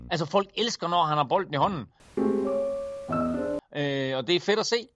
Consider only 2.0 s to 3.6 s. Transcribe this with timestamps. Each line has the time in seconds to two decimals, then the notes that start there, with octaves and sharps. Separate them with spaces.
2.17 G#3 A3 C4 G4
2.45 C#5 D6
3.09 E2 D#5 E6
3.34 D4 G#4 C5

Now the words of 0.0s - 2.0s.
Altså, folk elsker, når han har bolden i hånden,